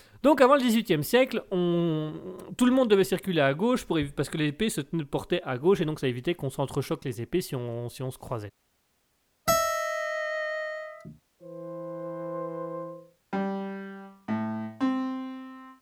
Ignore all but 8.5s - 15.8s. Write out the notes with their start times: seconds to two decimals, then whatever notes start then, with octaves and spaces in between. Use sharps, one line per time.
9.48 D#5 E5
11.42 E3 B4 C5
13.33 G3
14.28 A2
14.81 C4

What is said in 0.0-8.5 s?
Donc avant le 18e siècle, on... tout le monde devait circuler à gauche pour parce que l'épée se tenait- portait à gauche et donc ça évitait qu'on s'entrechoque les épées si on, si on se croisait.